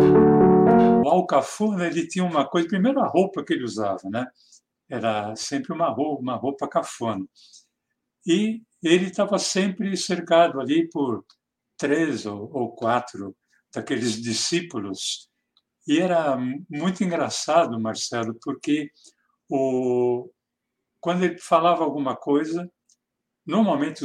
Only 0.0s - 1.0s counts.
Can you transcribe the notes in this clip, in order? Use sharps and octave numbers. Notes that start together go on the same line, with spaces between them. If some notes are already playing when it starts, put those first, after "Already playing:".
Already playing: D3 F#3 F#4
A3
F#3
A#3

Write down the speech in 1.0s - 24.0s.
o Alcafona ele tinha uma coisa, primeiro a roupa que ele usava, né? Era sempre uma roupa, uma roupa cafona. E ele estava sempre cercado ali por três ou, ou quatro daqueles discípulos. E era muito engraçado, Marcelo, porque o, quando ele falava alguma coisa, normalmente